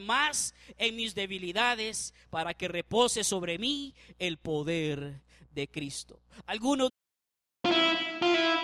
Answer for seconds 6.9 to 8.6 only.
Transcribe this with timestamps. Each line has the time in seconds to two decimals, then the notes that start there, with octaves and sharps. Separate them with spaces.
7.65 F4
7.71 E4
8.22 F4
8.34 E4